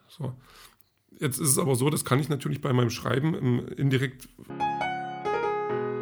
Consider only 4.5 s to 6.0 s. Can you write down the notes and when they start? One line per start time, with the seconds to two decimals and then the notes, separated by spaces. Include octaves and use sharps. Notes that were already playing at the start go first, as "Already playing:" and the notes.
Already playing: C#3 F3 G#3
4.60 G#5
4.81 F#5
5.25 G#4
5.33 A#4
5.43 G#4
5.69 B2 G#3